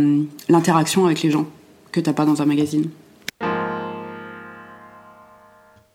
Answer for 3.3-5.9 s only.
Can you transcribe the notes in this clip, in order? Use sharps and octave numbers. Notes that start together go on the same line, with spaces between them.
G#2 F3 A#3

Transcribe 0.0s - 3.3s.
l'interaction avec les gens que tu n'as pas dans un magazine.